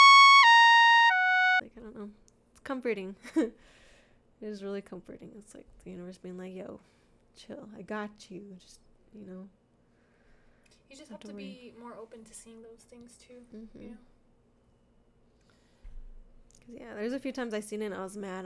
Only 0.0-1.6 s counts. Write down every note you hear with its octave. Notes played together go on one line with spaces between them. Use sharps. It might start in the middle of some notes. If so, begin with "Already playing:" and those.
Already playing: C#6
A#5
F#5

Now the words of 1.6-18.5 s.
Like I don't know, comforting. it is really comforting. It's like the universe being like, "Yo, chill. I got you. Just you know." You just have to worry. be more open to seeing those things too. Mm-hmm. You know. Cause yeah, there's a few times I seen it and I was mad.